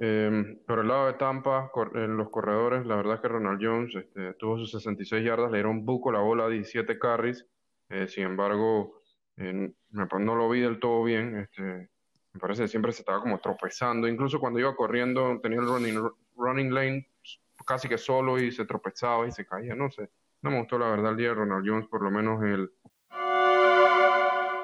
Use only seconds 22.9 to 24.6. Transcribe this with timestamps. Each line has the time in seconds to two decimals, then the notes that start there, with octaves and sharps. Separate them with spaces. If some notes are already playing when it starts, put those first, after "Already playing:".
23.14 F#4 D5 F5 F#5 C6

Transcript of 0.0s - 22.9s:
Eh, por el lado de Tampa, en los corredores, la verdad es que Ronald Jones este, tuvo sus 66 yardas, le dieron buco la bola a 17 carries. Eh, sin embargo, no lo vi del todo bien. Este, me parece que siempre se estaba como tropezando. Incluso cuando iba corriendo, tenía el running, running lane casi que solo y se tropezaba y se caía. No sé. No me gustó la verdad el día de Ronald Jones, por lo menos el